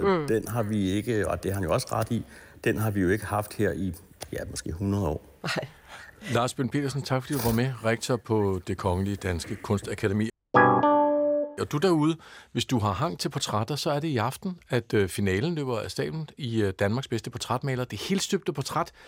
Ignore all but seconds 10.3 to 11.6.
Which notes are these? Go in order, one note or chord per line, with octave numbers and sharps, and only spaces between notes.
C2 G2 B2 G4 G#5
D4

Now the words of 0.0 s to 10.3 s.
Mm. Den har vi ikke, og det har han jo også ret i, den har vi jo ikke haft her i, ja, måske 100 år. Nej. Lars Bøn Petersen, tak fordi du var med, rektor på det Kongelige Danske Kunstakademi.